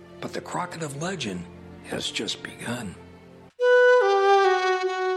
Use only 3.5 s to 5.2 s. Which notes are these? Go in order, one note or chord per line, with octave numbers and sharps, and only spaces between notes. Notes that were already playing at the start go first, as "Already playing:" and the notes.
B4
G4
F#4
F#4